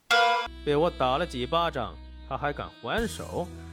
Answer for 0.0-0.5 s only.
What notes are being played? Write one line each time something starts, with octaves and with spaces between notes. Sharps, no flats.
A#3 B4